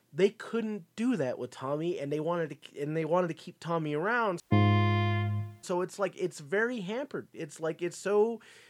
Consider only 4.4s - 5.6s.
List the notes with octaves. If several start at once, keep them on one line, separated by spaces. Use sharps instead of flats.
G#2 F4